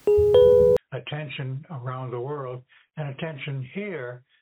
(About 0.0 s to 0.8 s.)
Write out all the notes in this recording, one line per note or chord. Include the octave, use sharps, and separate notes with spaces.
G#4
B4